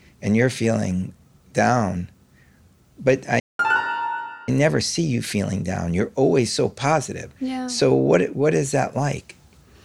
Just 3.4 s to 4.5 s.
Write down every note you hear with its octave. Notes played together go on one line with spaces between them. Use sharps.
F6
A5
F#6
A#5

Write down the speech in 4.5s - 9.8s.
never see you feeling down. You're always so positive. Yeah. So what what is that like?